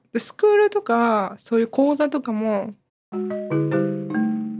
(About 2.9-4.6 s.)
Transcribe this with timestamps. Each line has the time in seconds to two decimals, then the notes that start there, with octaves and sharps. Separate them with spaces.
3.12 G#3 F#4
3.30 D#5
3.50 D3 E4 G#4
3.71 G3 E4 G4 C5
4.10 A3 D#4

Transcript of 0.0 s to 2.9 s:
でスクールとかそういう講座とかも